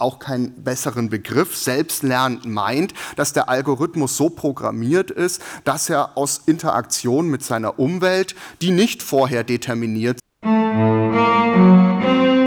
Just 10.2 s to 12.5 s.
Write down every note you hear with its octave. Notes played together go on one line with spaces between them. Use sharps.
A3
A2
A#3
F#3
C4